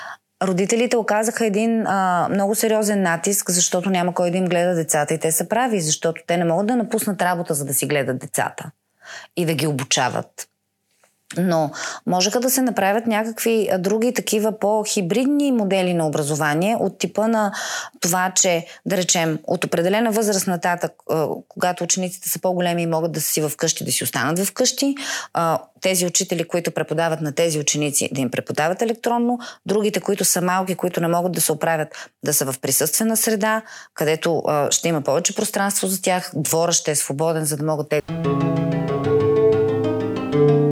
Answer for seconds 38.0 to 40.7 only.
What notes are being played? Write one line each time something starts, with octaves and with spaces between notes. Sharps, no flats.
E3
C#3
E3
E3
G3
C#3
A2
A2
A3
A2
C4
D#4
G3
C4
D3
A#3